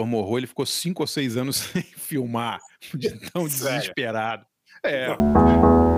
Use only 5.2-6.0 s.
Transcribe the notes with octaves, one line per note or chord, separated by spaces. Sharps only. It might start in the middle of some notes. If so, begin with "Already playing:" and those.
Already playing: D2
E2
E2